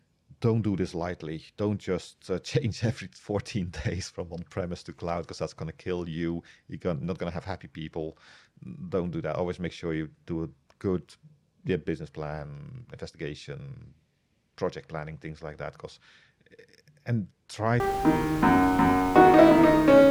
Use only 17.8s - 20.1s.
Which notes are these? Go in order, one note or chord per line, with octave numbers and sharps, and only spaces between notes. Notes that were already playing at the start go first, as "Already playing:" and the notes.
Already playing: G4
D#3
F#2
F#2
D#3 F#4
D#4
E4
D#3
D#4
C#4